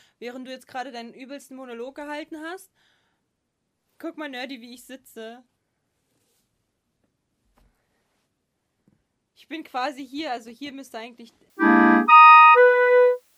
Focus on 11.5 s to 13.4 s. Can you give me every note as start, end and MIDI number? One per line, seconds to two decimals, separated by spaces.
11.60 12.00 56
11.60 12.00 58
11.60 12.00 62
11.60 12.00 64
11.60 12.00 67
11.60 12.00 68
12.09 12.54 82
12.09 12.54 87
12.56 13.10 71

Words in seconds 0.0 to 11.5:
Während du jetzt gerade deinen übelsten Monolog gehalten hast? Guck mal, Nerdy, wie ich sitze. Ich bin quasi hier, also hier müsste eigentlich